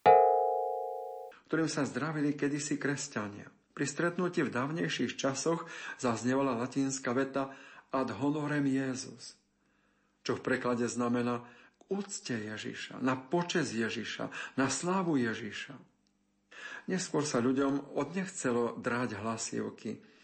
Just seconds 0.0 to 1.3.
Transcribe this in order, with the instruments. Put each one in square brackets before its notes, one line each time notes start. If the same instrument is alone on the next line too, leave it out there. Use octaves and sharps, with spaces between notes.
[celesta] A4 A#4 C5 E5 F#5 G#5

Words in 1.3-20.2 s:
ktorým sa zdravili kedysi kresťania. Pri stretnutí v dávnejších časoch zaznievala latínska veta ad honorem Jezus, čo v preklade znamená k úcte Ježiša, na počes Ježiša, na slávu Ježiša. Neskôr sa ľuďom odnechcelo dráť hlasivky